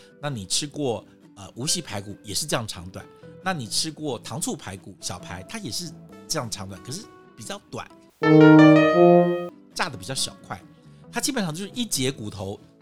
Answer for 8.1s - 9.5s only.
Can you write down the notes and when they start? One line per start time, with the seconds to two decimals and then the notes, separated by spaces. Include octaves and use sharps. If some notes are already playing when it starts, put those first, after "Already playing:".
8.23 D#3 A4
8.41 A#4
8.59 D5
8.76 D#5
8.94 F3